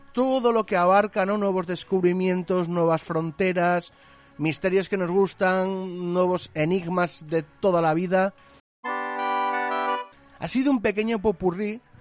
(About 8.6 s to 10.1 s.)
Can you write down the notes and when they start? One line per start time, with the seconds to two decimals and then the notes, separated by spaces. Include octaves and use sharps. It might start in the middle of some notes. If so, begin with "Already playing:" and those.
8.84 B3 D4 G4 A5 C6
9.18 G5 B5
9.52 F#5 A5
9.70 E5 G5
9.87 B4 D5